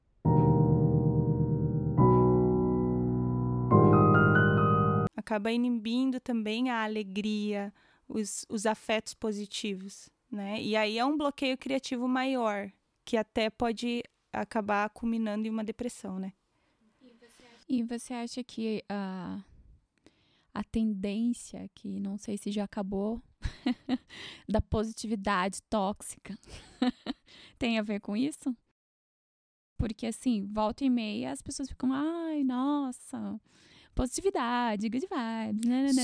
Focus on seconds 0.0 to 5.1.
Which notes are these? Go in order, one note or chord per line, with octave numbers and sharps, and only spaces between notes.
E1 D#2 D3 G3 A#5
B1 B2 F#3 B5
A#1 G#2 D#3 G3 C6
D#6
F6
F#6
D#6